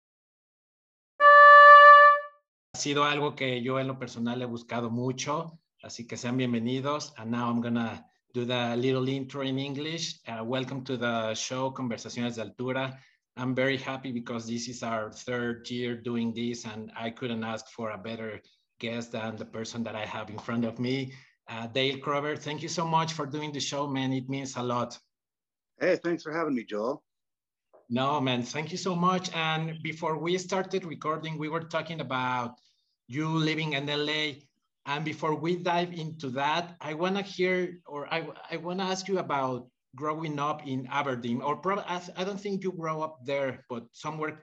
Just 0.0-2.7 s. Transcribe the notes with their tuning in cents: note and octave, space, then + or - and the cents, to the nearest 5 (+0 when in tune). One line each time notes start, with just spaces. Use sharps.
D5 -15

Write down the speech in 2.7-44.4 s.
sido algo que yo en lo personal he buscado mucho, así que sean bienvenidos. And now I'm gonna do the little intro in English. Uh, welcome to the show Conversaciones de Altura. I'm very happy because this is our third year doing this, and I couldn't ask for a better guest than the person that I have in front of me, uh, Dale Crover. Thank you so much for doing the show, man. It means a lot. Hey, thanks for having me, Joel. No, man, thank you so much. And before we started recording, we were talking about you living in LA and before we dive into that, I want to hear or I, I want to ask you about growing up in Aberdeen, or probably I don't think you grow up there, but somewhere